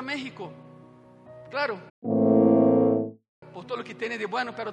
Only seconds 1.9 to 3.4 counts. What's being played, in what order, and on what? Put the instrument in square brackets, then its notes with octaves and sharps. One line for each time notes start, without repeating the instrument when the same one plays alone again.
[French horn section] A2 E3 A3 A#3 C4